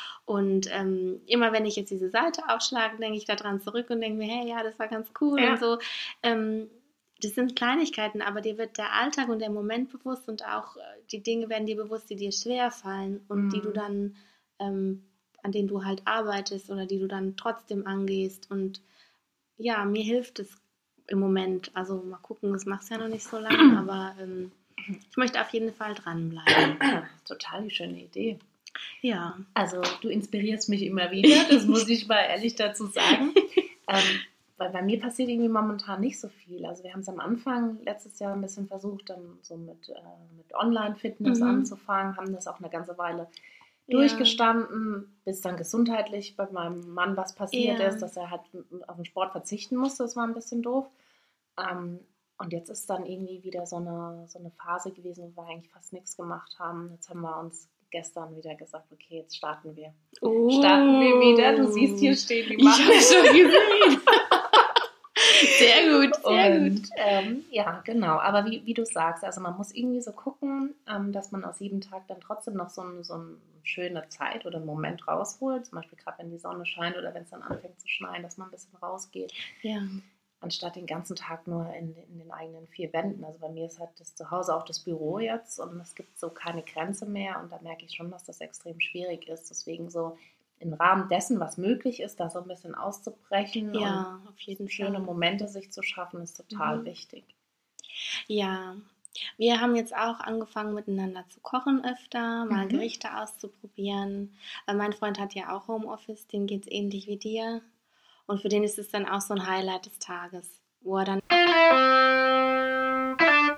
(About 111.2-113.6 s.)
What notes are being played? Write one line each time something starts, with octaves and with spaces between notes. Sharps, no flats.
F4
F4
E4
C4
E4
D4